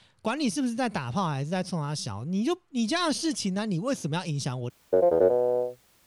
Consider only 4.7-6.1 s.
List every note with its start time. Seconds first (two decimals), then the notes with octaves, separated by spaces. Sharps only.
4.93 F#2
5.02 F3
5.11 E2
5.20 F#2
5.29 B2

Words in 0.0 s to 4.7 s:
管你是不是在打炮还是在冲他小，你就你这样的事情呢、你为什么要影响我？